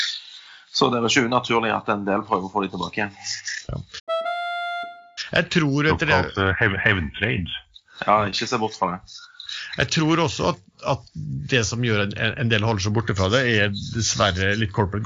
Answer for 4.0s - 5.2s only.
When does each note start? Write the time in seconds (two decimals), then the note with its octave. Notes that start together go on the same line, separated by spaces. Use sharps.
4.09 E5
4.25 F5